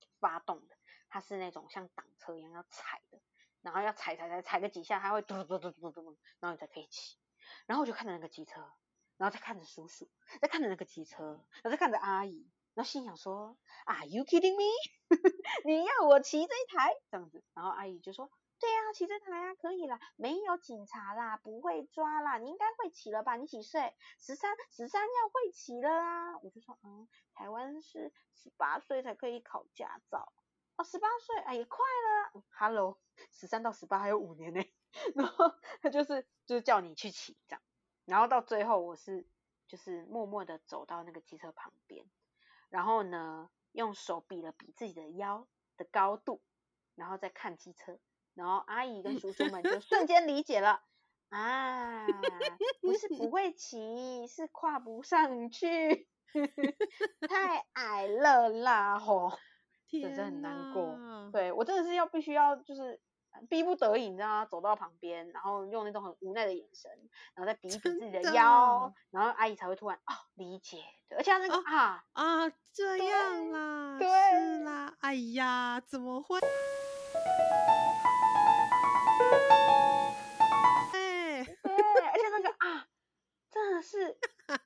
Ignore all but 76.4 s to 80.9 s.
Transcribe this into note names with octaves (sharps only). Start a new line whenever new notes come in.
C#5
E5
F#5
E5
G#5
A5
A5
B5
A5
G#5
A5
A5
B5
C#6
B5
A5
B4
C#5
A5
G#5
A5
C#6
B5
B5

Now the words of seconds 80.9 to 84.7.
对，而且那个啊，真的是